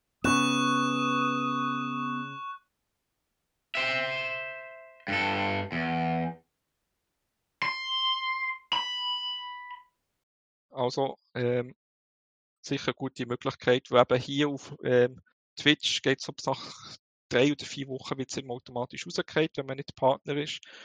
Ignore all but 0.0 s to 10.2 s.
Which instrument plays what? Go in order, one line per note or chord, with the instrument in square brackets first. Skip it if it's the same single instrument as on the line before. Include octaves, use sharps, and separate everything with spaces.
[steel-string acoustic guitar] C#3 [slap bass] B3 [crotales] C#6 F#6 E7 [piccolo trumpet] D#6
[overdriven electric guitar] C5 E5
G2 A4
E2
C6
B5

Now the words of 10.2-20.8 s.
Also ähm, sicher eine gute Möglichkeit, wo eben hier auf ähm, Twitch geht es nach drei oder vier Wochen wird es immer automatisch rausgekehrt, wenn man nicht Partner ist.